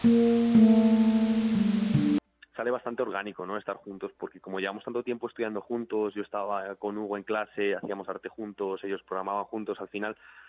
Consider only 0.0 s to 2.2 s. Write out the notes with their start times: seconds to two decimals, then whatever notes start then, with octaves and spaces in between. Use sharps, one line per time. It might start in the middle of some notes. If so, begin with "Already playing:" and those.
0.04 A#3
0.55 A3
1.55 G3
1.94 D3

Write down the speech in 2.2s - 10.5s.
sale bastante orgánico, ¿no? Estar juntos, porque como llevamos tanto tiempo estudiando juntos, yo estaba con Hugo en clase, hacíamos arte juntos, ellos programaban juntos, al final